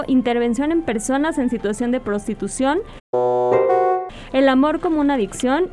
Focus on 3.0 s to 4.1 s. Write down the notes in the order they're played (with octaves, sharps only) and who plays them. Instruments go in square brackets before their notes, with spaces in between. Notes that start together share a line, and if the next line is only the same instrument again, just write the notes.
[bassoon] B2
[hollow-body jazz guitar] G4 A#4 C5
[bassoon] F#4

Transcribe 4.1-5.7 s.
el amor como una adicción